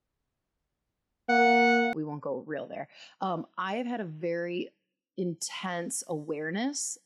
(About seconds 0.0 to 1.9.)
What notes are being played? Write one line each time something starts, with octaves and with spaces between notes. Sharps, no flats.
A#3 F#5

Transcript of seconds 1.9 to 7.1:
we won't go real there. Um, I have had a very intense awareness